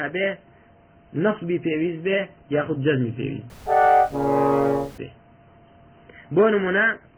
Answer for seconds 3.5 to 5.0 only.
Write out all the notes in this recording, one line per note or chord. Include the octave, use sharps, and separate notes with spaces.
G4 A4 D5 D#5 F#5
A#2 C#3